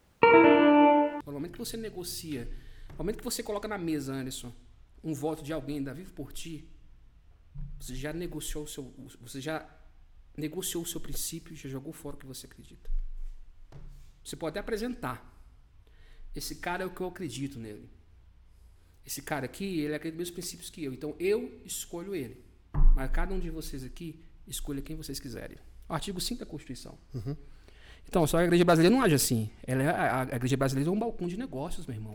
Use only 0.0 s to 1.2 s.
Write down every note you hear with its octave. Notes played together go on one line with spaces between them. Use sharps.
A#4
E4
D4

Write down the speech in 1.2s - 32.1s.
No momento que você negocia, no momento que você coloca na mesa, Anderson, um voto de alguém da Vivo por Ti, você já negociou o seu. Você já negociou o seu princípio já jogou fora o que você acredita. Você pode até apresentar. Esse cara é o que eu acredito nele. Esse cara aqui, ele acredita nos mesmos princípios que eu. Então eu escolho ele. Mas cada um de vocês aqui escolha quem vocês quiserem. O artigo 5 da Constituição. Então, só que a igreja brasileira não age assim. Ela é, a, a igreja brasileira é um balcão de negócios, meu irmão.